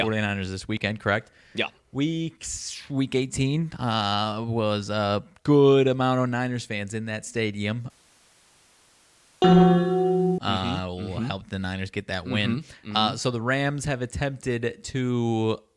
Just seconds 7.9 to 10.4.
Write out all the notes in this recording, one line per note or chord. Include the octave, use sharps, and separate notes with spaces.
F3 F#4